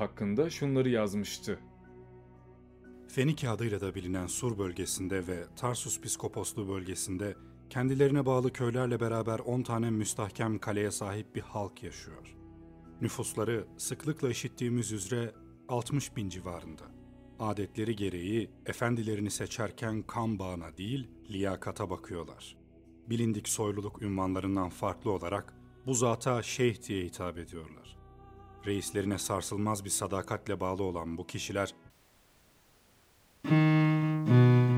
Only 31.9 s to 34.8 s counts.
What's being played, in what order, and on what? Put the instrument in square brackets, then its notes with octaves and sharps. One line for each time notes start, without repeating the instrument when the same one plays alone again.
[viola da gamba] D#3
B2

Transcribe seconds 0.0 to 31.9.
hakkında şunları yazmıştı. Fenike adıyla da bilinen Sur bölgesinde ve Tarsus Piskoposlu bölgesinde kendilerine bağlı köylerle beraber 10 tane müstahkem kaleye sahip bir halk yaşıyor. Nüfusları sıklıkla işittiğimiz üzere 60 bin civarında. Adetleri gereği efendilerini seçerken kan bağına değil liyakata bakıyorlar. Bilindik soyluluk ünvanlarından farklı olarak bu zata şeyh diye hitap ediyorlar. Reislerine sarsılmaz bir sadakatle bağlı olan bu kişiler